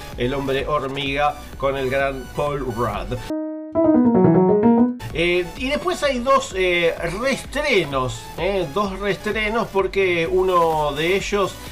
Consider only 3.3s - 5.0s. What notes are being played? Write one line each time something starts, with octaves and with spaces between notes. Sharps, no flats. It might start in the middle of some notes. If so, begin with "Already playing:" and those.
Already playing: D#4
E4
D#4
B3
A#3
F#3
E3
F#3
G#3
A#3
B3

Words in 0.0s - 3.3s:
el hombre hormiga, con el gran Paul Rudd.